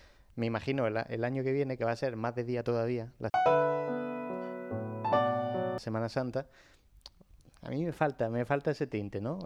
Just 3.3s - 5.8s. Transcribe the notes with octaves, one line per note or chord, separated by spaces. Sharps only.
F#5
D3 B4 E5
B3
F#3
A2
A5
B2 D5 F#5
F#3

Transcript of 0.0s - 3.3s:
me imagino el, año que viene, que va a ser más de día todavía, la